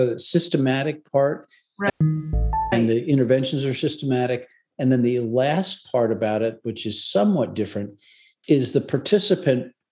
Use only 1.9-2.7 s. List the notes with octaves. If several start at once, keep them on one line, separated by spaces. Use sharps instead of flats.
D#3
A1
A5